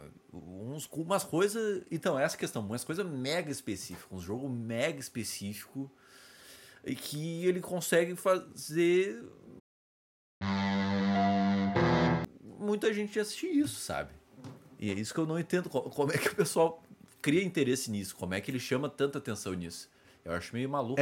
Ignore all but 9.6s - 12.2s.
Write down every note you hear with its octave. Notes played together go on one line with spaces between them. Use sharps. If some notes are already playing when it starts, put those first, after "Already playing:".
G2
F5
E2 B2 E3 F3 B4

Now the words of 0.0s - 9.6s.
uns, umas coisas. Então, essa questão, umas coisas mega específicas, um jogo mega específico, e que ele consegue fazer